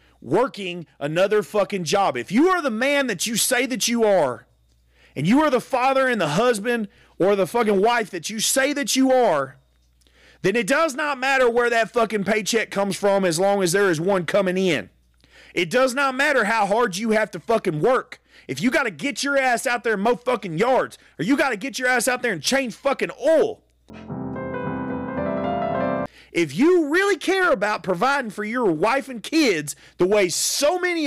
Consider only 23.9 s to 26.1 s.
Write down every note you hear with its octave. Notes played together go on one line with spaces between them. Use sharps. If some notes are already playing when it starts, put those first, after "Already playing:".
Already playing: F1
E2 C3 G3
F1 C5
B4
E2 C3 G3
F1 B4
C5
E2 C3 G3 D5
E5
E5
F1 F5
E5
E2 C3 G3 C5
D5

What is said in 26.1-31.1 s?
if you really care about providing for your wife and kids the way so many